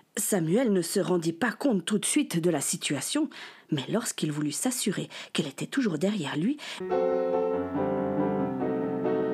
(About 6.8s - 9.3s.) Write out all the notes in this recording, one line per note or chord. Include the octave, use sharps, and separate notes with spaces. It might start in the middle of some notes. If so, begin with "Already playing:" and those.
Already playing: F#3
C4 F#4 A4
F#3
C4 F#4 A4
F#2
D3 G3 C4
F#2
D3 G3 C4
C3
F#3 A3 D#4 F#4
C3
F#3 A3 D#4 F#4